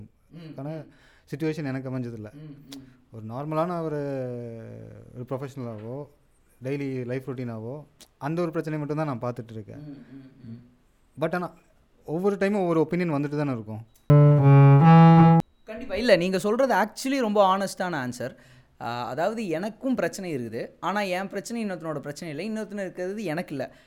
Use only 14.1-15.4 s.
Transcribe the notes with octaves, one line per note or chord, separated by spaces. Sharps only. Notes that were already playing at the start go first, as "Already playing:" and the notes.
Already playing: D3
C#3
E3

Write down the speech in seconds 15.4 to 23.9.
கண்டிப்பாக இல்லை நீங்கள் சொல்கிறது ஆக்சுவலி ரொம்ப ஆனஸ்டான ஆன்சர் அதாவது எனக்கும் பிரச்சனை இருக்குது. ஆனால் என் பிரச்சனை இன்னொருத்தனோட பிரச்சனை இல்லை. இன்னொருத்தன இருக்கிறது எனக்கு இல்லை.